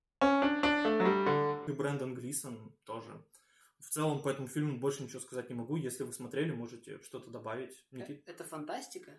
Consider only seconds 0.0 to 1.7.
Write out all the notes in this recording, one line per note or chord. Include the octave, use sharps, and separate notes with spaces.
C#4
D4
D4
A3
F#3
G3
D3